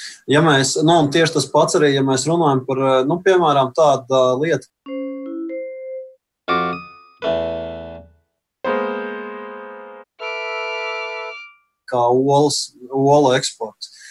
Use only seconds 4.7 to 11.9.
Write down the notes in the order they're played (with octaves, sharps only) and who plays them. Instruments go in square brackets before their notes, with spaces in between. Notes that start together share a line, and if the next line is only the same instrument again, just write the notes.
[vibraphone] C#4 C5
E4
C5
[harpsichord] F2 F4 F#4 D6
D#6
E2 A3 B4
[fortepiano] G#3 A#3 B3 C5
[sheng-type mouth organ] A4 B4 E5 [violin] D6 F6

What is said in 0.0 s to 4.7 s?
Ja mēs, nu, tieši tas pats arī, ja mēs runājam par, nu, piemēram, tādu lietu